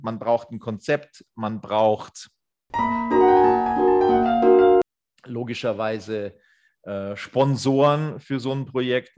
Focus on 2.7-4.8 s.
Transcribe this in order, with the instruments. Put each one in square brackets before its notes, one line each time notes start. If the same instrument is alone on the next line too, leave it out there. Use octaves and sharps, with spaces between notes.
[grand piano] A#5
[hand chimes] A#3 [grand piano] B5
[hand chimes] D4 F#4 A#4 [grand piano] A#5
[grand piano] F#5
G5
G#5
[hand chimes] A#3 [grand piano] A5
[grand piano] G#5
[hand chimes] D4 F#4 A#4
[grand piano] A5
G5
[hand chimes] A#3 [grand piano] F#5
[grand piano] F5
[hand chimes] D4 F#4 A#4
[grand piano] F5